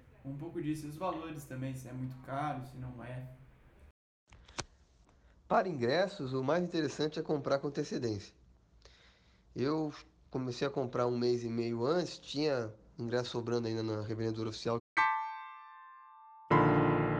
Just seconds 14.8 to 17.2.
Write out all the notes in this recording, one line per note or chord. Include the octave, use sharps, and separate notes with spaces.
A5 C6 D6 G6 B6 C#7
A#1 D3 D#3 F4 B5 C6